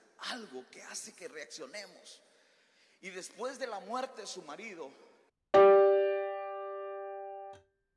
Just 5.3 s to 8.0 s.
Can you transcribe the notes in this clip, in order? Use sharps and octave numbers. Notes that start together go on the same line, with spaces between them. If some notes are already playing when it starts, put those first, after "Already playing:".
G4 D5